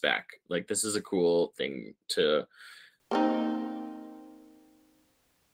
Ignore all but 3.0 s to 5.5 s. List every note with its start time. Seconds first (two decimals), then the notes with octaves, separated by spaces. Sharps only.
3.11 A#3 C4 D#4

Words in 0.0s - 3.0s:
back. Like this is a cool thing to